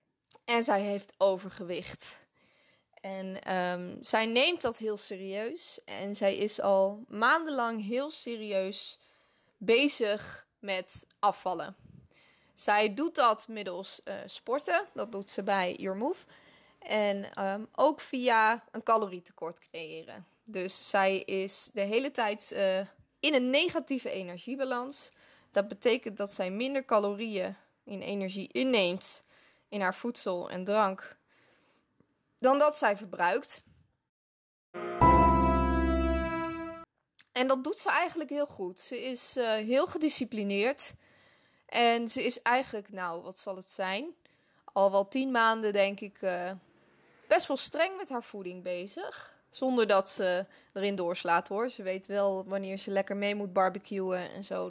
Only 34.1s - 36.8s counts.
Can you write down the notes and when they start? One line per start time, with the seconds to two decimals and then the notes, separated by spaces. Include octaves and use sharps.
34.74 A#2 F3 G#3
35.01 C2 C#3 F3 E4 B5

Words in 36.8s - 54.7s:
En dat doet ze eigenlijk heel goed. Ze is uh, heel gedisciplineerd. En ze is eigenlijk, nou, wat zal het zijn? Al wel tien maanden, denk ik, uh, best wel streng met haar voeding bezig. Zonder dat ze erin doorslaat hoor. Ze weet wel wanneer ze lekker mee moet barbecuen en zo.